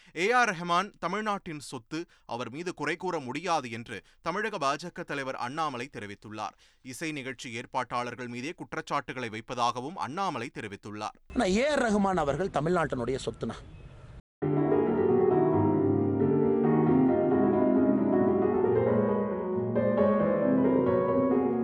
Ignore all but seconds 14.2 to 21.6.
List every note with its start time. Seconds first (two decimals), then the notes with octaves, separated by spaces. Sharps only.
14.42 D3 F4 G4
14.56 E4 F#4
14.64 A#3
14.71 G#4 A#4
14.86 F#3 G4 A4
14.97 G4 A4
15.08 B2 F#4 G#4
15.19 F#4 G#4
15.31 D#3 E4 F#4
15.53 G#2 F4 G4
15.75 C#3
15.98 A#3
16.20 D3 G4 A4
16.42 A#3
16.64 D#3 F#4 G#4
16.86 C3 F4 G4
17.08 C3 D#4 F4
17.31 G#3 E4 F#4
17.43 E4
17.53 C3 D#4 F4
17.75 G#3 C#4 D#4
17.97 F#3 D4 E4
18.12 E4 F#4
18.19 B2
18.27 F4 G4
18.42 F#3 F#4 G#4
18.53 G4 A4
18.64 A#2 G#4 A#4
18.75 A#4 C5
18.86 G#3 B4 C#5
19.09 G#3
19.31 F#3
19.53 A#2
19.75 G#3 C5 D5
19.97 G#3 C#5 D#5
20.20 E3 C5 D5
20.42 C3
20.57 B4
20.64 F#3 A#4 C5
20.86 B2 B4 C#5
21.08 C3 B4 C#5
21.31 A#3 F#4 G#4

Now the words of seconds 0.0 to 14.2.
ஏ ஆர் ரஹ்மான் தமிழ்நாட்டின் சொத்து அவர் மீது குறை கூற முடியாது என்று தமிழக பாஜக தலைவர் அண்ணாமலை தெரிவித்துள்ளார். இசை நிகழ்ச்சி ஏற்பாட்டாளர்கள் மீதே குற்றச்சாட்டுகளை வைப்பதாகவும் அண்ணாமலை தெரிவித்துள்ளார். ஏ ஆர் ரஹ்மான் அவர்கள் தமிழ்நாட்டினுடைய சொத்துனா